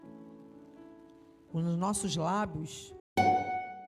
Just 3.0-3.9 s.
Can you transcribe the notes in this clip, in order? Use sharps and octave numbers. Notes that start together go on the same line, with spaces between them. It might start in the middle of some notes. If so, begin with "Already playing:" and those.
F#5